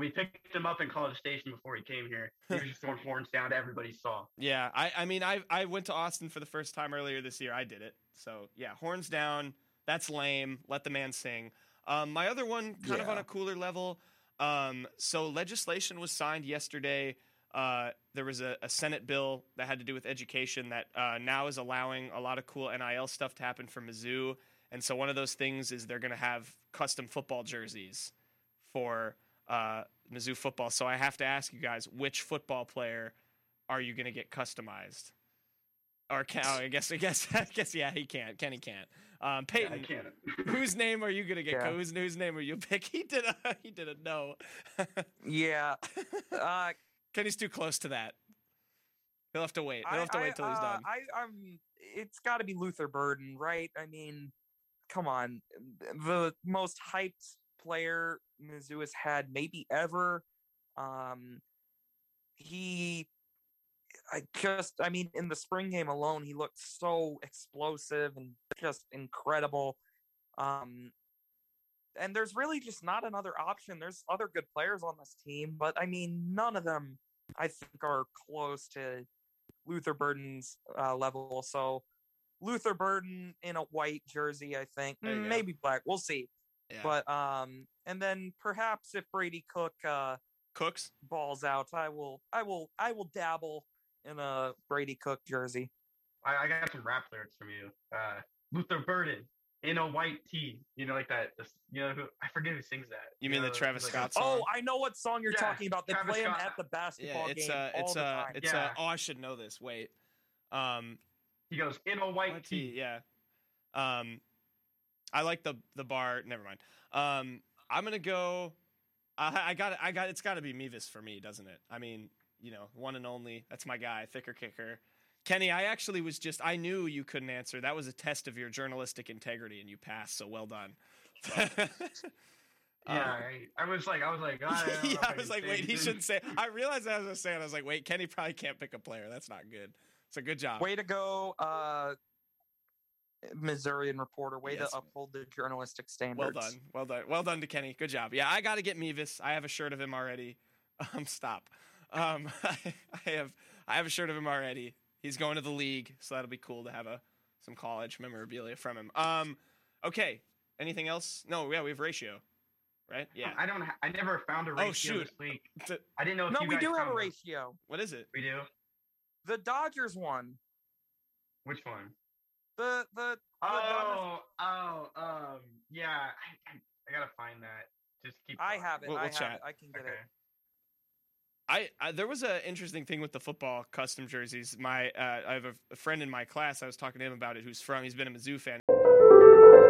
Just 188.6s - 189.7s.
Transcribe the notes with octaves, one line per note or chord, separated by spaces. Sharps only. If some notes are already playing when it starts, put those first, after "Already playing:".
C5
B4
A4
G4
A4
A4
B4
C5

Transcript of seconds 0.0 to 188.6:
we picked him up in College Station before he came here. He was just throwing horns down to everybody saw. Yeah, I, I mean, I, I went to Austin for the first time earlier this year. I did it. So, yeah, horns down. That's lame. Let the man sing. Um, my other one, kind of on a cooler level. Um, so, legislation was signed yesterday. Uh, there was a, a Senate bill that had to do with education that uh, now is allowing a lot of cool NIL stuff to happen for Mizzou. And so, one of those things is they're going to have custom football jerseys for uh, Mizzou football. So, I have to ask you guys, which football player are you going to get customized? Or can, oh, I guess I guess I guess yeah he can't Kenny can't um, Peyton can't. whose name are you gonna get Yeah. whose whose name are you pick he did a he did a no Yeah. Uh, Kenny's too close to that he'll have to wait he'll have to I- wait till he's uh, done I, I'm. It's got to be Luther Burden, right? I mean, come on, the most hyped player Mizzou has had maybe ever. Um, he, I just, I mean, in the spring game alone, he looked so explosive and just incredible. Um, and there's really just not another option. There's other good players on this team, but I mean, none of them I think are close to Luther Burden's uh, level. So Luther Burden in a white jersey, I think, There go. maybe black. We'll see. Yeah. But um, and then perhaps if Brady Cook uh Cooks balls out, I will, I will, I will dabble in a Brady Cook jersey. I, I got some rap lyrics from you. Uh, Luther Burden in a white tee. You know, like that. This, you know, who I forget who sings that. You mean the Travis like- Scott song? Oh, I know what song you're Yeah, talking about. They Travis play him at the basketball yeah it's game uh all it's the uh time. it's Yeah. uh oh I should know this wait um He goes in a white what tee. tee yeah um I like the the bar never mind um I'm gonna go I I got I got it's got to be Mevis for me doesn't it I mean you know one and only that's my guy thicker kicker Kenny, I actually was just I knew you couldn't answer. That was a test of your journalistic integrity and you passed, so well done. Yeah, I, I was like, I was like, I, yeah, if I was like, wait, he shouldn't say. I realized as I was saying, I was like, wait, Kenny probably can't pick a player. That's not good. So good job. Way to go, uh, Missourian reporter. Way Yes. to uphold the journalistic standards. well done, well done, well done to Kenny. Good job. Yeah, I got to get Mevis. I have a shirt of him already. Um, stop. Um, I, have I have a shirt of him already. He's going to the league, so that'll be cool to have a some college memorabilia from him. Um, okay. Anything else? No. Yeah, we have ratio, right? Yeah. I don't. Ha- I never found a ratio Oh, shoot. this week. T- I didn't know. If No, you we guys do have a found one. ratio. What is it? We do. The Dodgers won. Which one? The the, the Dodgers- Oh, oh, um, yeah. I, I, I gotta find that. Just keep. I have it. We'll- I we'll have chat. it. I can get Okay. it. I, I there was an interesting thing with the football custom jerseys. My uh, I have a, a friend in my class. I was talking to him about it. Who's from? He's been a Mizzou fan.